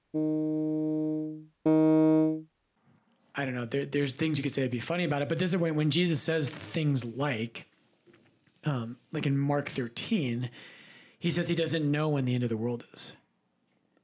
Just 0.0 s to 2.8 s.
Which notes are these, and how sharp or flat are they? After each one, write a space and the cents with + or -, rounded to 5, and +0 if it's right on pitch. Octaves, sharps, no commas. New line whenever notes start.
D#3 -10
D#3 +20